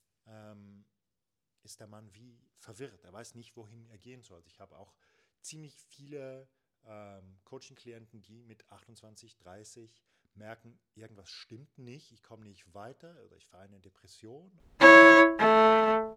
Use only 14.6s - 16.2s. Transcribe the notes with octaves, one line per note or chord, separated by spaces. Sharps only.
E4 C#5
A3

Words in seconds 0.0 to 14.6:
ähm, ist der Mann wie verwirrt. Er weiß nicht, wohin er gehen soll. Ich habe auch ziemlich viele ähm, Coaching-Klienten, die mit 28, 30 merken, irgendwas stimmt nicht, ich komme nicht weiter oder ich fahre eine Depression.